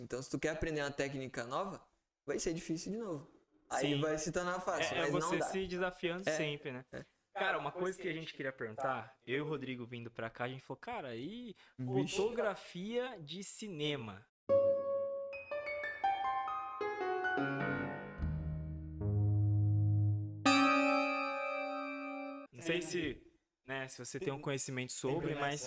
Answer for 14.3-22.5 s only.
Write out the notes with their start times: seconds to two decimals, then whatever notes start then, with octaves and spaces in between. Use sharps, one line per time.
14.49 C#5
15.33 D#7
15.51 D5
15.66 C#7
15.84 A6
16.04 G5
16.24 C6
16.48 D#6
16.81 G#4
17.01 F#4
17.24 F#6
17.37 C#3
17.60 G1
18.18 D#2 D#3
19.01 G#2
20.45 C#4 D5 G5 D#6 E6 D7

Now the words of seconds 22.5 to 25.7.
Não sei se, né, se você tem um conhecimento sobre, mas.